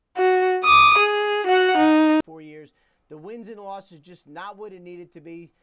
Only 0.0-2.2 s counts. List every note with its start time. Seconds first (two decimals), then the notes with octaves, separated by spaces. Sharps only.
0.17 F#4
0.64 D6 D#6
0.99 G#4
1.47 F#4 F#5
1.77 D#4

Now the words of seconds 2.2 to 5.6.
four years, the wins and losses just not what it needed to be.